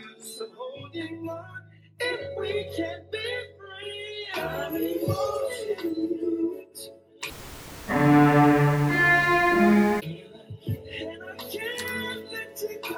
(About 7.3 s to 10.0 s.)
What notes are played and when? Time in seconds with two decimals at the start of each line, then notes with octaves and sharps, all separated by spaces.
7.91 D3
8.89 F4
9.56 G#3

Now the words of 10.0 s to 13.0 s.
and I can't let it go.